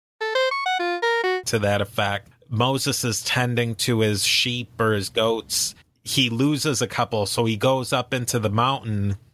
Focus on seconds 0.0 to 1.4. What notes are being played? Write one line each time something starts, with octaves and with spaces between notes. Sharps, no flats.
A4
C5
C#6
F#5
F4
A#4
F#4